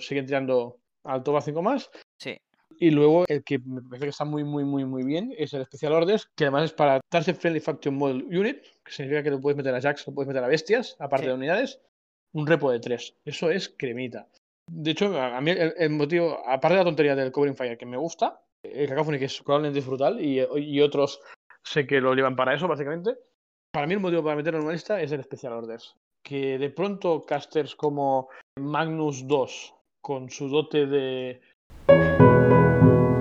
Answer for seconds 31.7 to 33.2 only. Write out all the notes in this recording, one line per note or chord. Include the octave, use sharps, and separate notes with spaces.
E2 C#5
B2 G#3 B4
E2 B4
B2 G#3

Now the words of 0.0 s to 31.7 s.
siguen tirando al top a 5 más. Sí, Y luego el que me parece que está muy, muy, muy, muy bien es el Special Orders, que además es para Target Friendly Faction Model Unit, que significa que lo puedes meter a Jacks, lo puedes meter a bestias, aparte Sí. de unidades, un repo de 3. Eso es cremita. De hecho, a a mí el, el motivo, aparte de la tontería del Covering Fire que me gusta, el Cacophony que es probablemente es brutal y, y otros sé que lo llevan para eso, básicamente. Para mí el motivo para meterlo en una lista es el Special Orders. Que de pronto casters como Magnus 2, con su dote de